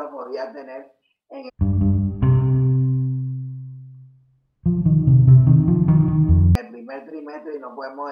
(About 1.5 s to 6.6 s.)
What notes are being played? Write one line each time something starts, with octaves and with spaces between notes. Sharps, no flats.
G2
G2
C3
F3
D#3
C3
C3
D#3
F3
D#3
D#3
F2